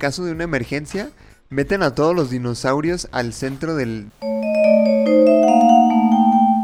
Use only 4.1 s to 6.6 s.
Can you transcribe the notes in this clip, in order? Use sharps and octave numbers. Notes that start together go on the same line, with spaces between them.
A3 C#5
D#5
D#5
A3 D5
C#5
D#4 C5
E5
F#5
A#3 F5
F5
F#5
A3
G5
A3 G5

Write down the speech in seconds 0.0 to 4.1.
caso de una emergencia meten a todos los dinosaurios al centro del,